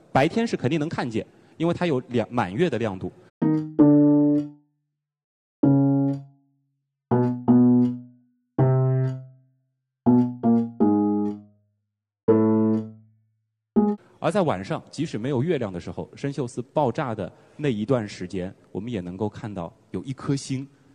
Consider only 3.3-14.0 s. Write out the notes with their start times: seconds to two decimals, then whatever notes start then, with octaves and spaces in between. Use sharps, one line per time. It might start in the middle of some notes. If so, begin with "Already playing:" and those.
3.42 D#3 D#4
3.79 D3 D4
5.63 C#3 C#4
7.11 B2 B3
7.48 B2 B3
8.58 C3 C4
10.06 B2 B3
10.43 A#2 A#3
10.80 G#2 G#3
12.28 A2 A3
13.76 G#3